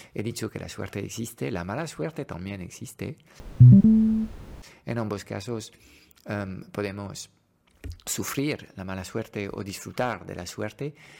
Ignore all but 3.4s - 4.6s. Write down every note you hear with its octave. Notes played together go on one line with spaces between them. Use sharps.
B2
G3
A3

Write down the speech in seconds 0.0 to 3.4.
He dicho que la suerte existe, la mala suerte también existe.